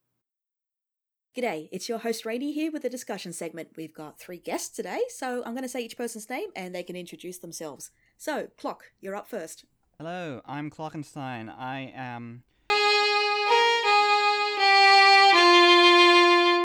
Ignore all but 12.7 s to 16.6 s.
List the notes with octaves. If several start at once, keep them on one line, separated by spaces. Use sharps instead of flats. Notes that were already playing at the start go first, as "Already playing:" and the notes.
Already playing: G#4
A#4
G#4
G4
F4